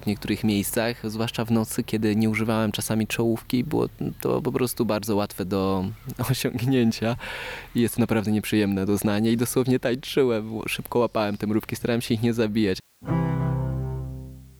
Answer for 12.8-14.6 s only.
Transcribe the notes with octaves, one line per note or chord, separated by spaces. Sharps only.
C2 C3 E3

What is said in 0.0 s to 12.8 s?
w niektórych miejscach, zwłaszcza w nocy, kiedy nie używałem czasami czołówki. Było to po prostu bardzo łatwe do osiągnięcia i jest naprawdę nieprzyjemne doznanie i dosłownie tańczyłem, szybko łapałem te mrówki, starałem się ich nie zabijać,